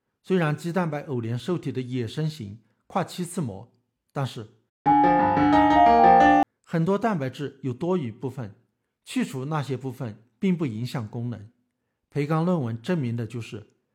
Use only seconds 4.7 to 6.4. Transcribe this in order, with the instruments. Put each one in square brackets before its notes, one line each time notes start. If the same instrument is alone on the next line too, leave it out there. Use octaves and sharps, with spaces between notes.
[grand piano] D3 [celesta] G#5
[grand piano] F3
G2
D3
[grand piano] D#4 [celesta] G#5
[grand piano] D#4
[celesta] F5
[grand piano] A#3
[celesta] G5
[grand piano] F3
D4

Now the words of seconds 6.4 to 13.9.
很多蛋白质有多余部分，去除那些部分并不影响功能。培刚论文证明的就是，